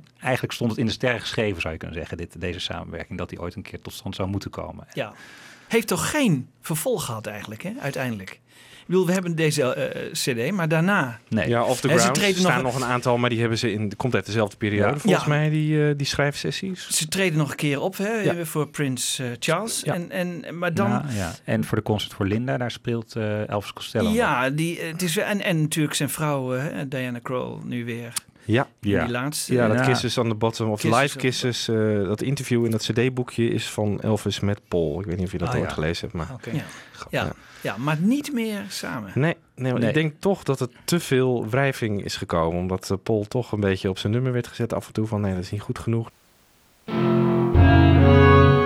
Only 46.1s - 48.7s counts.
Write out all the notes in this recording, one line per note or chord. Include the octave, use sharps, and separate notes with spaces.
C3 F3 A3
F2 A#2 C#3 F#3 A#3 E4
B3 G#4 C#5